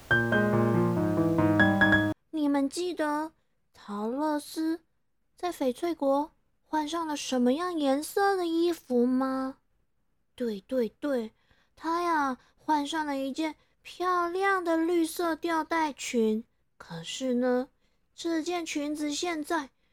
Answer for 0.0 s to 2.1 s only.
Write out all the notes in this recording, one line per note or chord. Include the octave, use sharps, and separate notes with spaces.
A#2 G6
G#3 G6
A#2
F3
G#2
E3
G#2
G3 G#6
G#2 G#6
G#6